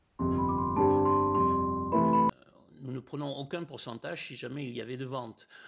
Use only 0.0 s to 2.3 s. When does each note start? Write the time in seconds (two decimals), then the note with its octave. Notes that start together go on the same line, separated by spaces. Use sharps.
0.19 G1 F2 C3 C6
0.38 B5
0.49 D6
0.58 C6
0.76 G2 D3 G3 C4 G4 A5
1.05 C6
1.35 F2 C3 G3 C6
1.92 C3 E3 A3 E4 B4 B5
2.13 B5